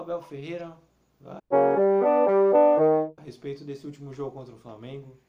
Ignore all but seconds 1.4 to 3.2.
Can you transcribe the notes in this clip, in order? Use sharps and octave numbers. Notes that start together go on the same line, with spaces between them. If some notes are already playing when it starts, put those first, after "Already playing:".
C#3 F#3 A#3 C#4
G3
B3 D4
G3
B3 D4
D#3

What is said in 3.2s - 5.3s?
respeito desse último jogo contra o Flamengo.